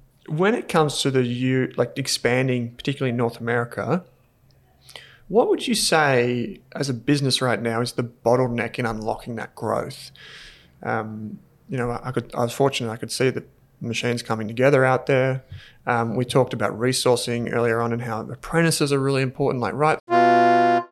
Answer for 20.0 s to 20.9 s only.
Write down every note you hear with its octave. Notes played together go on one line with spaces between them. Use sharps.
B2 F4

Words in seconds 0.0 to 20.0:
when it comes to the you like expanding, particularly in North America, what would you say as a business right now is the bottleneck in unlocking that growth? Um, you know, I could I was fortunate I could see the machines coming together out there. Um, we talked about resourcing earlier on and how apprentices are really important, like right